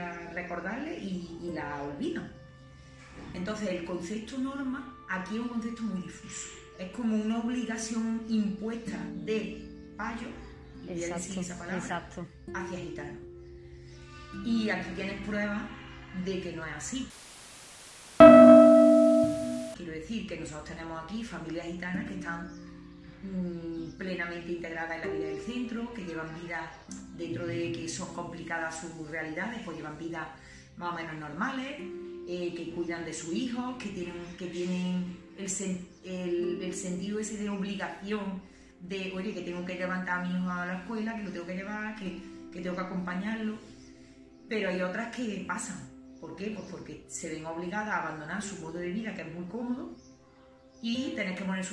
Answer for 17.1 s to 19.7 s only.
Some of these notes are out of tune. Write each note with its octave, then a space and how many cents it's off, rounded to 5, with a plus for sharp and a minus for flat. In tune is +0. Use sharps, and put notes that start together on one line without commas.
B3 +0 D4 +45 E5 -15